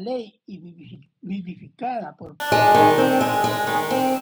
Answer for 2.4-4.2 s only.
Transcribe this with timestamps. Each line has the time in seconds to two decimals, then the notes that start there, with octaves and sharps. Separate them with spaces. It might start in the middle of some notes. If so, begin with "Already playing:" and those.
Already playing: D4
2.52 G#3
2.75 D#3
2.98 C4
3.21 G#3
3.44 G#3
3.67 D#3
3.90 C4